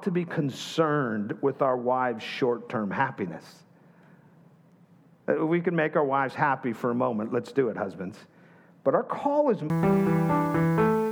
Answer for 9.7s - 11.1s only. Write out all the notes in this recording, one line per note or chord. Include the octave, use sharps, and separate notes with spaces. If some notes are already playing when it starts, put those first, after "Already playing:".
Already playing: E3
G3
E3
D4
E3
A3